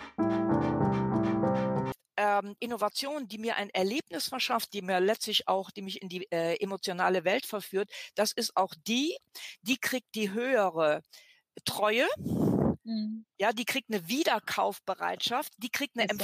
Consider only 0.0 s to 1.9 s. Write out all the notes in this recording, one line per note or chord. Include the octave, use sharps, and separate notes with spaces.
A2 G3 E4
E2 C3 A3 D4
C2 C3 G3
A2 G3 E4
C3 G3 C4
C3